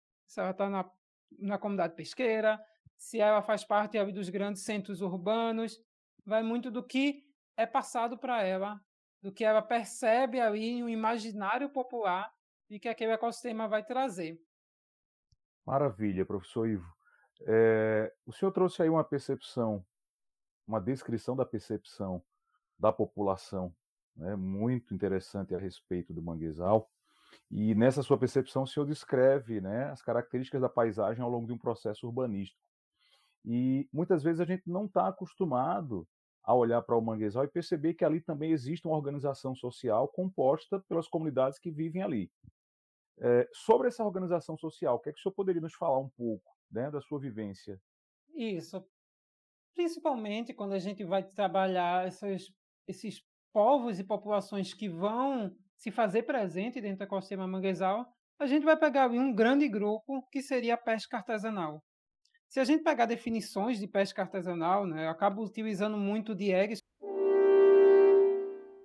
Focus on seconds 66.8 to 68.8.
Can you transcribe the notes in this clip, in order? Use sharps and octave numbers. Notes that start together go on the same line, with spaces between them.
A#3 C4 D4 E4 F#4 G4